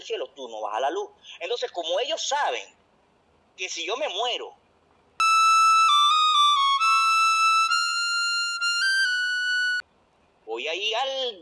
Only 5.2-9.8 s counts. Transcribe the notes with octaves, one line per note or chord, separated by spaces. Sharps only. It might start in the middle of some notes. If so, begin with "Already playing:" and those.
Already playing: E6
D6
D#6
D6
C#6
E6
F6
F6
G6
F#6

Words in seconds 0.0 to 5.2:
cielo, tú no vas a la luz. Entonces, como ellos saben que si yo me muero,